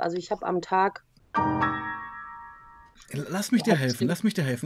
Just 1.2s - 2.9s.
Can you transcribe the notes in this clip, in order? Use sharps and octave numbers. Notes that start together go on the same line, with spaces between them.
F1 G#2 A#5 D6 G6
A#5 C#6 D6 E6 G#6 A#6